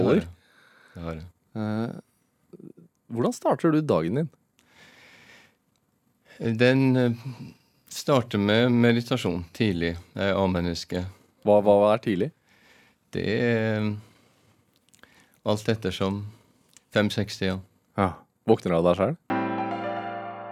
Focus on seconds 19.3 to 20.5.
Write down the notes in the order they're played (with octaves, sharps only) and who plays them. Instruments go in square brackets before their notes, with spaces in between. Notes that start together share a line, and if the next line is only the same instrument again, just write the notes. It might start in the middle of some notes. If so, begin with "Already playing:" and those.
Already playing: [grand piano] A2 G3 C4 [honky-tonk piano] G5
[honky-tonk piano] G5
F5
D5
F5